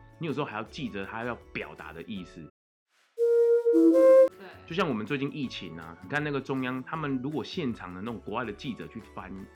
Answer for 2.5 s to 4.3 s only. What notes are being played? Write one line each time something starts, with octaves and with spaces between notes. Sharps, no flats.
A#4
E4
C5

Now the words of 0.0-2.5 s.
你有时候还要记着他要表达的意思。